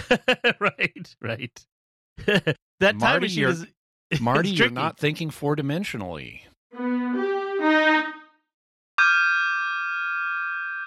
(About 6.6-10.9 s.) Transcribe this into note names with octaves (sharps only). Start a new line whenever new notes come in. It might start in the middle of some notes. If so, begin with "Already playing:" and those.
B3
G4
D#4
D6 F6 G6 G#6 D#7